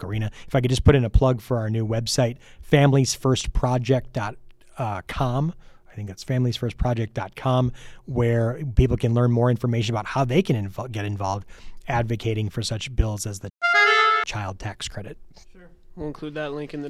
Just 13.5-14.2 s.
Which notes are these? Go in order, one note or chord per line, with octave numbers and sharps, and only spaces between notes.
F5
G#4
A4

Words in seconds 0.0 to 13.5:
arena. If I could just put in a plug for our new website, familiesfirstproject.com. I think that's familiesfirstproject.com, where people can learn more information about how they can get involved advocating for such bills as the